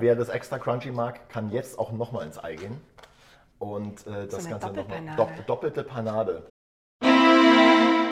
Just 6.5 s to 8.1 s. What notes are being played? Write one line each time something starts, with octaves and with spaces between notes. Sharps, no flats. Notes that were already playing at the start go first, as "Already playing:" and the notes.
A#3 C4 E4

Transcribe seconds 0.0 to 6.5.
wer das extra crunchy mag, kann jetzt auch nochmal ins Ei gehen. Und äh, das eine Ganze nochmal. Doppelpanade. Dopp, doppelte Panade.